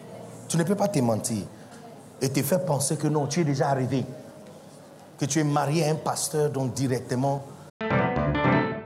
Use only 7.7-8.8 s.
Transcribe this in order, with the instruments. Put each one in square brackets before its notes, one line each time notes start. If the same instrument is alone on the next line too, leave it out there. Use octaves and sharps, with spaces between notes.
[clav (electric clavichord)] A3
C3 E3 G3
B3
D2
D3 D4
C3 E3 G3
A3 A4